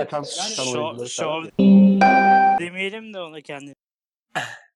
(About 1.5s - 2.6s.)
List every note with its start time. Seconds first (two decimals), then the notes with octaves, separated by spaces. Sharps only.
1.59 G3 C4
2.01 G5